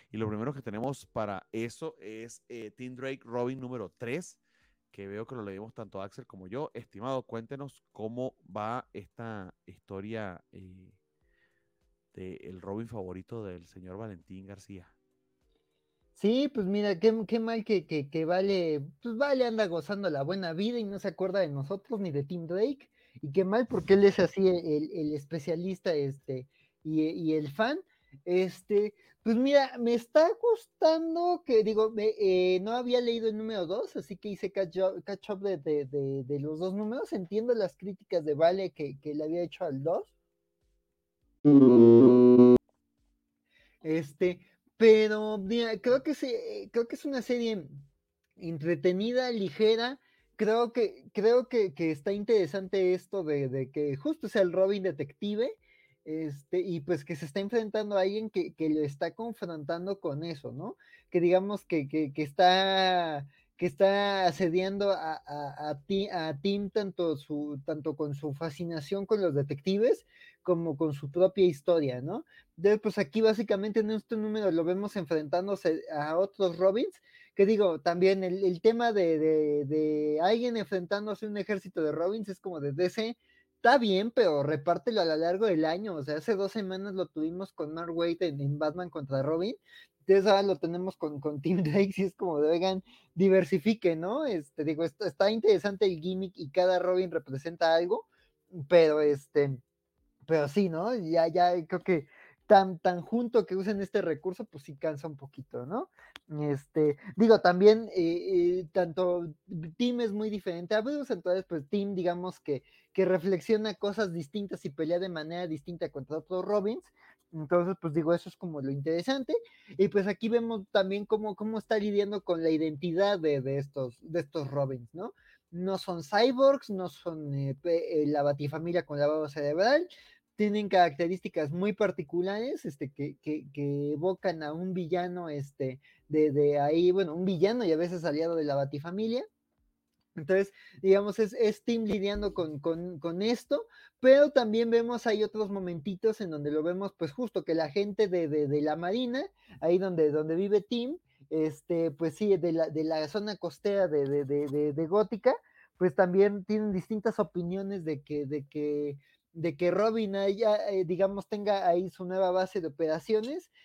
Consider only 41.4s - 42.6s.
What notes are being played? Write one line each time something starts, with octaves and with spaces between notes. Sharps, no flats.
D3
C#3
C3
B2
A#2
C3
B2
B2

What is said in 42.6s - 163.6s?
Este, pero mira, creo que, se, creo que es una serie entretenida, ligera, creo que, creo que, está interesante esto de, que justo sea el Robin detective, este, y pues que se está enfrentando a alguien que, que le está confrontando con eso, ¿no? Que digamos que, que, que está que está asediando a, a, a, Tim tanto, su, tanto con su fascinación con los detectives como con su propia historia, ¿no? Entonces, pues aquí básicamente en este número lo vemos enfrentándose a otros Robins, que digo, también el, tema de, de, alguien enfrentándose a un ejército de Robins es como de DC, está bien, pero repártelo a lo largo del año. O sea, hace dos semanas lo tuvimos con Mark Waid en, Batman contra Robin. Entonces ahora lo tenemos con, con Tim Drake y es como de, oigan, diversifique, ¿no? Este, digo, está, está interesante el gimmick y cada Robin representa algo, pero este, pero sí, ¿no? Ya, ya creo que tan, tan junto que usen este recurso, pues sí cansa un poquito, ¿no? Este, digo, también, eh, eh, tanto Tim es muy diferente a Bruce, entonces, pues Tim, digamos que, que reflexiona cosas distintas y pelea de manera distinta contra otros Robins, entonces, pues digo, eso es como lo interesante, y pues aquí vemos también cómo, cómo está lidiando con la identidad de, de estos, de estos Robins, ¿no? No son cyborgs, no son eh, la batifamilia con la baba cerebral, tienen características muy particulares, este, que, que, que, evocan a un villano, este, de, ahí, bueno, un villano y a veces aliado de la Batifamilia. Entonces, digamos, es, es Tim lidiando con, con, con, esto, pero también vemos hay otros momentitos en donde lo vemos, pues justo que la gente de, de, de la Marina, ahí donde, donde vive Tim, este, pues sí, de la, de la zona costera de, de, Gótica, pues también tienen distintas opiniones de que, de que de que Robin ya, eh, digamos, tenga ahí su nueva base de operaciones.